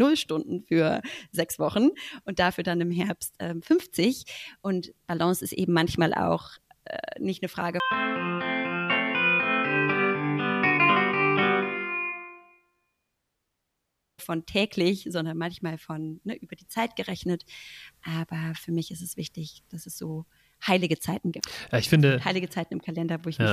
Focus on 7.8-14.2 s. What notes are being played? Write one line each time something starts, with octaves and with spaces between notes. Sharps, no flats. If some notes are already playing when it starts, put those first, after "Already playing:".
Already playing: C5
A3 C4
F3
A3 C4
F3
A3 C4 C#5
F3 B4
A3 C4
D3 G4
G3 B3 G4
D3
G3 B3
D3 F#4
F4
G3 B3
F#4
D3 G4
G3 B3 F#4
F4